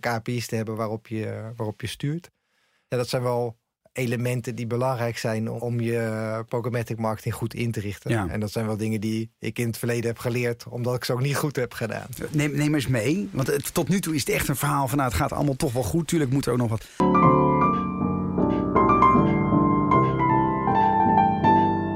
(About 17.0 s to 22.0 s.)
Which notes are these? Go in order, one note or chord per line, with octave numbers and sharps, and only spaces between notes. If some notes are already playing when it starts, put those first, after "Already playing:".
Already playing: D2 D3 F#3 C4 B5
D6
D2 D3 F#3 C4 C6
F#1 F#2 D3 D6
F#1 F#2 D3
B1 A2 G3 D4
B1 A2 G3 D4 C6
D6
C6
A1 G2 D3
A1 G2 D3
C2 C3 E3 C6
B5
C2 C3 E3 A5
A1 G2 E3 A3 G5
A5
G5
A5
G5
A1 G2 E3 A3 A5
G5
G1 G2 E3 G3 A5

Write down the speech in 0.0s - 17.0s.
KPI's te hebben waarop je, waarop je stuurt. Ja, dat zijn wel elementen die belangrijk zijn om je programmatic marketing goed in te richten. Ja. En dat zijn wel dingen die ik in het verleden heb geleerd, omdat ik ze ook niet goed heb gedaan. Neem, neem eens mee, want het, tot nu toe is het echt een verhaal van nou, het gaat allemaal toch wel goed. Tuurlijk moet er ook nog wat.